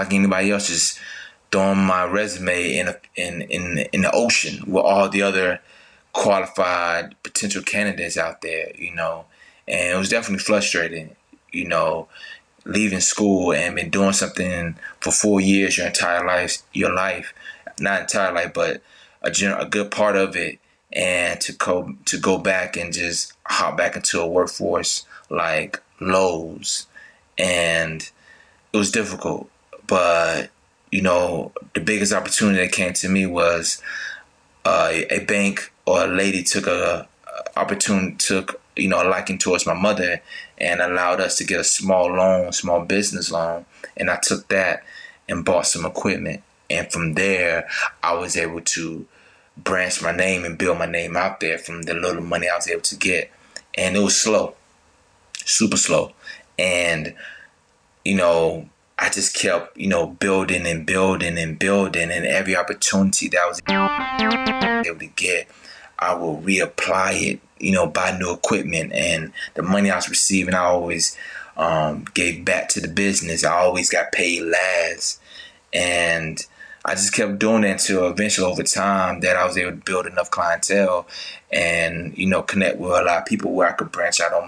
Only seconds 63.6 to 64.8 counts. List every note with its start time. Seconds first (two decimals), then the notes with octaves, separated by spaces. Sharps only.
63.68 G3 D4
64.00 C4
64.19 A3
64.31 A#3
64.46 A3
64.61 G3 A#3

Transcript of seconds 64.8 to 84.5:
able to get, I will reapply it, you know, buy new equipment, and the money I was receiving, I always um, gave back to the business. I always got paid last, and I just kept doing that until eventually, over time, that I was able to build enough clientele and you know connect with a lot of people where I could branch out on